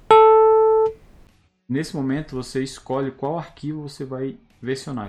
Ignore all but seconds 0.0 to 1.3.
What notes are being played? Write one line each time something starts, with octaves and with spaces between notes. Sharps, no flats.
A4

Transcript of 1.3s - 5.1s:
Nesse momento você escolhe qual arquivo você vai versionar.